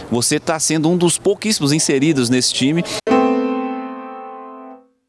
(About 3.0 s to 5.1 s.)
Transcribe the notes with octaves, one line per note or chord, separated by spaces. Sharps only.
A3 B3 C4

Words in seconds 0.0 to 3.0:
Você está sendo um dos pouquíssimos inseridos nesse time